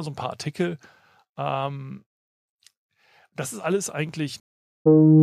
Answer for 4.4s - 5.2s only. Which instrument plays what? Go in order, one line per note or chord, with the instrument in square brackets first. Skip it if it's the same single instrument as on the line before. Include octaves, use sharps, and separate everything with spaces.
[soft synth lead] D#3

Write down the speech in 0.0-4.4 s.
so ein paar Artikel. Ähm, das ist alles eigentlich,